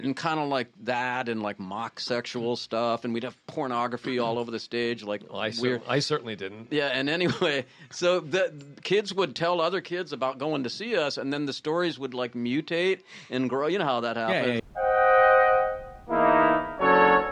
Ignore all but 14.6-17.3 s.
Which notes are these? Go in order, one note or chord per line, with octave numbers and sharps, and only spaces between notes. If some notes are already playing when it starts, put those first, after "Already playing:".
C5 D#5 F#5 G5
E2 A#3 D#4 E4
F#1 D3 F#3 C#4 A4 C#5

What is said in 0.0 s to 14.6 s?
and kind of like that, and like mock sexual mm-hmm. stuff, and we'd have pornography all over the stage, like Well, I, cer- I certainly didn't. Yeah, and anyway, so the kids would tell other kids about going to see us, and then the stories would like mutate and grow. You know how that happens.